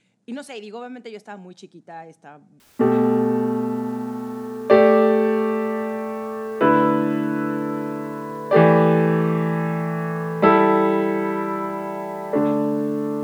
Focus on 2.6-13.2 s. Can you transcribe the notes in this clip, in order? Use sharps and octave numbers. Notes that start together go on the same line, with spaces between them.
B2 A3 G4
A3 G4 D5
D3 A3 E4 B4
E3 A3 G4 D5
G3 E4 A4
D3 A3 D4